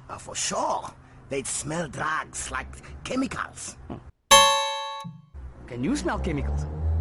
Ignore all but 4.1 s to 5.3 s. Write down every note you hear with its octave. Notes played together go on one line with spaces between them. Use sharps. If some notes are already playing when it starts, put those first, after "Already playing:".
C#5 A5 C6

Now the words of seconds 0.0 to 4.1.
Uh, for sure. They'd smell drugs, like chemicals.